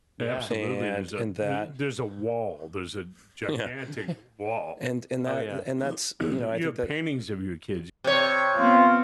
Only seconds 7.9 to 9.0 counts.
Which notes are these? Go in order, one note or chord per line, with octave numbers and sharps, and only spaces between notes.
C3 C#5
B3 C4 F4